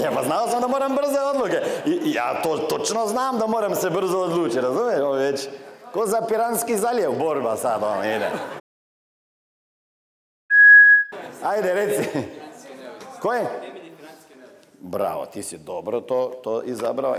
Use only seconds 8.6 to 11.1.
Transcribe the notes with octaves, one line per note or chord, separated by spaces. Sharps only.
G#6